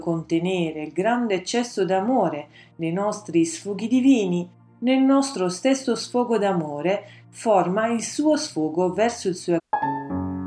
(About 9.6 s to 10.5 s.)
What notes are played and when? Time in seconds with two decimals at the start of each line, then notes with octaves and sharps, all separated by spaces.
9.73 G#5
9.82 C#3 A5
10.10 F#2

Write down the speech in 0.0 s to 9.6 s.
contenere il grande eccesso d'amore nei nostri sfoghi divini, nel nostro stesso sfogo d'amore forma il suo sfogo verso il suo